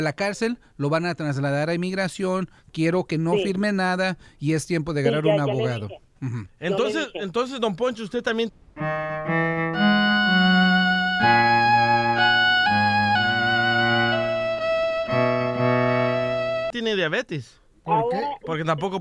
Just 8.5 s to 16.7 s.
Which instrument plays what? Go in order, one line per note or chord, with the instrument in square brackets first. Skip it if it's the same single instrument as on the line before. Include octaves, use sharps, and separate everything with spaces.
[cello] D#3
E3
[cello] G#3 [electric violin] F#5
[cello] F#3
[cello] A#2 [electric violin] G#5
[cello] A#2
[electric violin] F#5
[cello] G#2 [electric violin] G#5
[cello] A#2 [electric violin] F#5
[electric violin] E5
E5
[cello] B2 [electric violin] E5
[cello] B2 [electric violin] E5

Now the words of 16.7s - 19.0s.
tiene diabetes. ¿Por qué? Porque tampoco